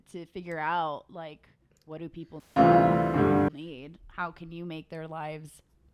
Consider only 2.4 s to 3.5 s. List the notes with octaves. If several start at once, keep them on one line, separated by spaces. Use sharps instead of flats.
D2 C3 E3 G3 F4
G2 D3 G3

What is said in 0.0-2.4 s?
to figure out like what do people